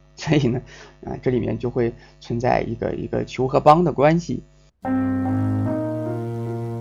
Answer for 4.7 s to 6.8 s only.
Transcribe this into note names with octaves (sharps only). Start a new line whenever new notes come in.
G2 C4
G#2 C4
A#2 D#4
F4
F4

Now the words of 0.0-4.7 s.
所以呢，啊，这里面就会存在一个一个求和帮的关系。